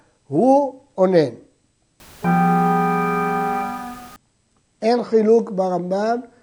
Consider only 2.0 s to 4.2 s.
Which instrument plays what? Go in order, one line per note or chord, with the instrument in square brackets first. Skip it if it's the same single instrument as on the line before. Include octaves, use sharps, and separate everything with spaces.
[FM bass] F3 [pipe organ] G3 G5 [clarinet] B3 [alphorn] G#4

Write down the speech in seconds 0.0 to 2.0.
הוא אונן.